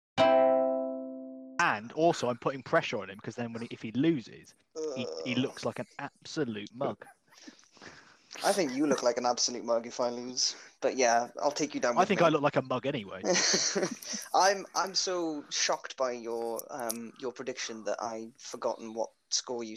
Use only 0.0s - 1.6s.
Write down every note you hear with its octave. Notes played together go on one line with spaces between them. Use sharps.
C4 E4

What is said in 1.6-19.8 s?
and also, I'm putting pressure on him because then when he, if he loses, he, he looks like an absolute mug. I think you look like an absolute mug if I lose. But yeah, I'll take you down. I think me. I look like a mug anyway. I'm I'm so shocked by your um your prediction that I've forgotten what score you